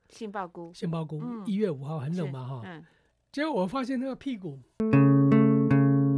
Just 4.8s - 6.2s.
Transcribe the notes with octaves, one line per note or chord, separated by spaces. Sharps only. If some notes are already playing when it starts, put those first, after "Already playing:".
Already playing: A3
C#3
A3
C#3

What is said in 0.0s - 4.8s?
杏鲍菇，杏鲍菇，一、嗯、月五号很冷嘛哈，嗯，结果我发现那个屁股